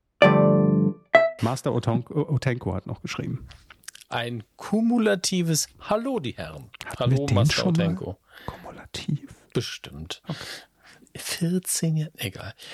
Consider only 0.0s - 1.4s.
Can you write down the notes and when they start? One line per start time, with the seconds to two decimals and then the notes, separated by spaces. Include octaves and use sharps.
0.22 G2 D3 F3 A3 D5
1.15 E5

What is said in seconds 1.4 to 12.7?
Master Otenko hat noch geschrieben. Ein kumulatives Hallo, die Herren. Hatten Hallo, Master Otenko. Kumulativ. Bestimmt. Okay. 14 Jahre, egal.